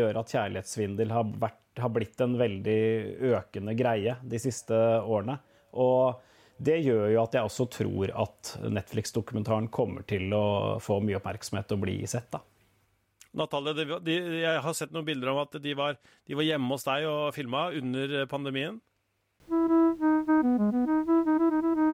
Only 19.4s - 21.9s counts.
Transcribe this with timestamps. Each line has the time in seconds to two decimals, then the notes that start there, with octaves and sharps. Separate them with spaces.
19.50 E4
19.68 E4
19.98 D#4
20.28 D#4
20.43 B3
20.58 G#3
20.72 B3
20.86 D#4
21.06 E4
21.26 D#4
21.39 E4
21.50 D#4
21.62 E4
21.74 D#4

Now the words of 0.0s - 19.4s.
gjøre at kjærlighetssvindel har, vært, har blitt en veldig økende greie de siste årene. Og det gjør jo at jeg også tror at Netflix-dokumentaren kommer til å få mye oppmerksomhet og bli sett. da. Natalie, de, de, jeg har sett noen bilder om at de var, de var hjemme hos deg og filma under pandemien.